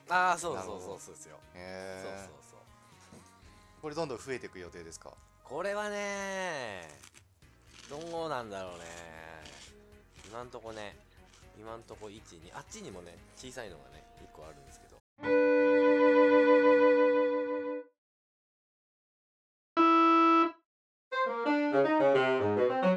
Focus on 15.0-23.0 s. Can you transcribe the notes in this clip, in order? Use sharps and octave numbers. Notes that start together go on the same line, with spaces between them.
D4 B4
E4
C5
A#3
D4
C#3
D#4
C#3
C3
G#2
B2
C4
F#3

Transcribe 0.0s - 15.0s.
ああそうそうそうそうですよ、へえそうそうそうこれどんどん増えていく予定ですか？これはねどうなんだろうね。今んとこね 今んとこ12 あっちにもね小さいのがね1個あるんですけど。